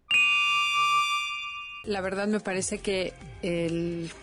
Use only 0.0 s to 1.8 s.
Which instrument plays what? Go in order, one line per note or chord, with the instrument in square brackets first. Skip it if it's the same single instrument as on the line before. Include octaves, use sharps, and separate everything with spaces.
[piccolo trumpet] D6 [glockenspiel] D#7 F7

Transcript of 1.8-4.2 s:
la verdad, me parece que el